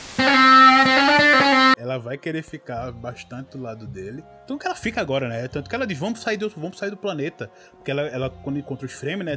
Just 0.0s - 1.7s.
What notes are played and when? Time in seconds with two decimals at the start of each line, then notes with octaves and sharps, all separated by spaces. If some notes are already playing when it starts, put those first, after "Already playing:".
0.19 C4
0.27 C#4
0.34 C4
0.85 C4
0.97 C#4
1.08 D4
1.19 D4
1.33 C4
1.41 C#4
1.52 C4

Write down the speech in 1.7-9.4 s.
Ela vai querer ficar bastante do lado dele. Tanto que ela fica agora, né? Tanto que ela diz, vamos sair do, vamos sair do planeta. Porque ela, ela quando encontra os Fremen, né?